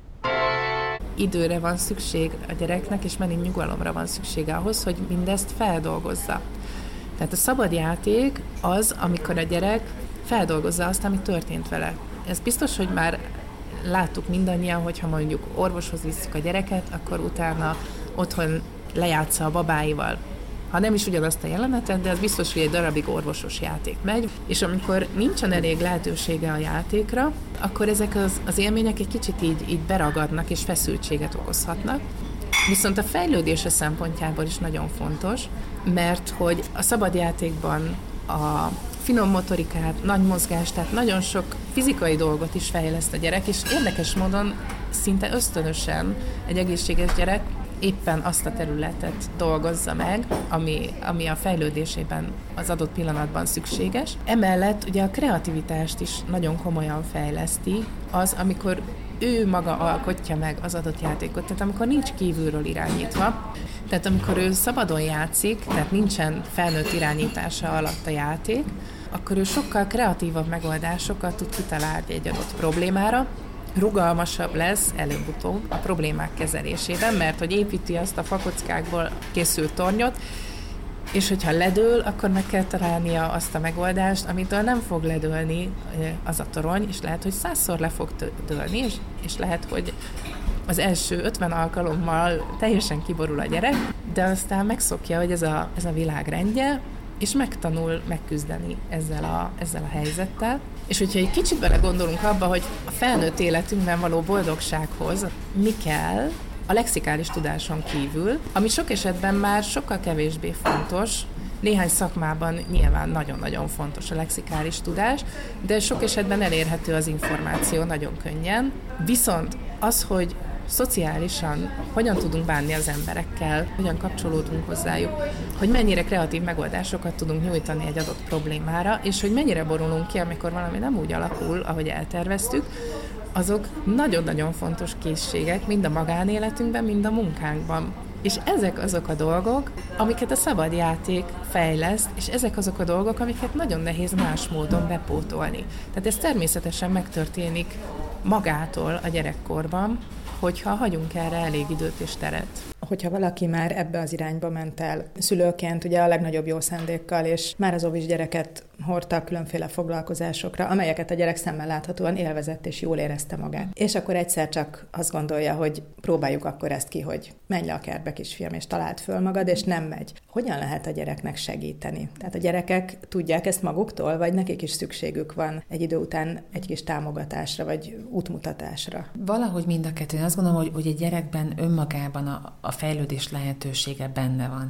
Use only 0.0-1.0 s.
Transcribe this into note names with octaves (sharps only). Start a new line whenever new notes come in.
C3 E4 F#4 A4 F5 C6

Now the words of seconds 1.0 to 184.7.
időre van szükség a gyereknek, és mennyi nyugalomra van szüksége ahhoz, hogy mindezt feldolgozza. Tehát a szabad játék az, amikor a gyerek feldolgozza azt, ami történt vele. Ez biztos, hogy már láttuk mindannyian, hogyha mondjuk orvoshoz visszük a gyereket, akkor utána otthon lejátsza a babáival. Ha nem is ugyanazt a jelenetet, de az biztos, hogy egy darabig orvosos játék megy, és amikor nincsen elég lehetősége a játékra, akkor ezek az, az élmények egy kicsit így, így beragadnak és feszültséget okozhatnak. Viszont a fejlődése szempontjából is nagyon fontos, mert hogy a szabadjátékban a finom motorikát, nagy mozgást, tehát nagyon sok fizikai dolgot is fejleszt a gyerek, és érdekes módon szinte ösztönösen egy egészséges gyerek éppen azt a területet dolgozza meg, ami, ami a fejlődésében az adott pillanatban szükséges. Emellett ugye a kreativitást is nagyon komolyan fejleszti, az, amikor ő maga alkotja meg az adott játékot, tehát amikor nincs kívülről irányítva, tehát amikor ő szabadon játszik, tehát nincsen felnőtt irányítása alatt a játék, akkor ő sokkal kreatívabb megoldásokat tud kitalálni egy adott problémára, rugalmasabb lesz előbb-utóbb a problémák kezelésében, mert hogy építi azt a fakockákból készült tornyot, és hogyha ledől, akkor meg kell találnia azt a megoldást, amitől nem fog ledőlni az a torony, és lehet, hogy százszor le fog dőlni, és, és lehet, hogy az első 50 alkalommal teljesen kiborul a gyerek, de aztán megszokja, hogy ez a, ez a világ rendje, és megtanul megküzdeni ezzel a, ezzel a helyzettel. És hogyha egy kicsit bele gondolunk abba, hogy a felnőtt életünkben való boldogsághoz mi kell, a lexikális tudáson kívül, ami sok esetben már sokkal kevésbé fontos, néhány szakmában nyilván nagyon-nagyon fontos a lexikális tudás, de sok esetben elérhető az információ nagyon könnyen. Viszont az, hogy szociálisan hogyan tudunk bánni az emberekkel, hogyan kapcsolódunk hozzájuk, hogy mennyire kreatív megoldásokat tudunk nyújtani egy adott problémára, és hogy mennyire borulunk ki, amikor valami nem úgy alakul, ahogy elterveztük, azok nagyon-nagyon fontos készségek, mind a magánéletünkben, mind a munkánkban. És ezek azok a dolgok, amiket a szabad játék fejleszt, és ezek azok a dolgok, amiket nagyon nehéz más módon bepótolni. Tehát ez természetesen megtörténik magától a gyerekkorban, hogyha hagyunk erre elég időt és teret. Hogyha valaki már ebbe az irányba ment el szülőként, ugye a legnagyobb jó szándékkal, és már az óvis gyereket hordta különféle foglalkozásokra, amelyeket a gyerek szemmel láthatóan élvezett és jól érezte magát. És akkor egyszer csak azt gondolja, hogy próbáljuk akkor ezt ki, hogy menj le a kertbe, kisfiam, és talált föl magad, és nem megy. Hogyan lehet a gyereknek segíteni? Tehát a gyerekek tudják ezt maguktól, vagy nekik is szükségük van egy idő után egy kis támogatásra, vagy útmutatásra? Valahogy mind a kettőn. Azt azt gondolom, hogy, hogy egy gyerekben önmagában a, a fejlődés lehetősége benne van.